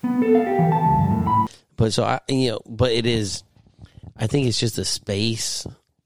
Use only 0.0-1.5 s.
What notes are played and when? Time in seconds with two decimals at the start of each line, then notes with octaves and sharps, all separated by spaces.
0.04 B3
0.22 A4
0.35 F5
0.47 G4
0.59 E3
0.72 A5
0.85 C#2
0.98 F#2
1.11 A2
1.27 B5